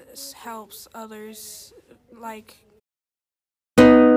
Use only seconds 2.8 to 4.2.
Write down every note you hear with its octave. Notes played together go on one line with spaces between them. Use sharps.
B3 D#4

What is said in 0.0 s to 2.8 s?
helps others like